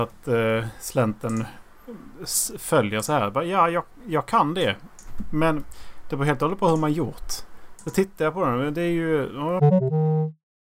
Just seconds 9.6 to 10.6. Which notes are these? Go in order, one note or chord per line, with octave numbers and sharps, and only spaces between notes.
D3
F#3
C3
D#3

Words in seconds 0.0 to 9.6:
att eh, slänten följer så här. Ja, jag, jag kan det. Men det beror helt och hållet på hur man gjort. Så tittar jag på den. Det är ju... De har